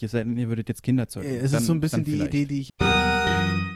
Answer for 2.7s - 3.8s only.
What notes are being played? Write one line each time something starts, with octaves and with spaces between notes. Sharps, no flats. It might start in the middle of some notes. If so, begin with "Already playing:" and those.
D#2 B2 F#3 G3 A#4 F#5 D#6
F#2 E3 F3 A#6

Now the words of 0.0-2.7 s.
Es sei denn, ihr würdet jetzt Kinder zeugen. Äh, Es Dann- ist so ein bisschen die vielleicht. Idee, die ich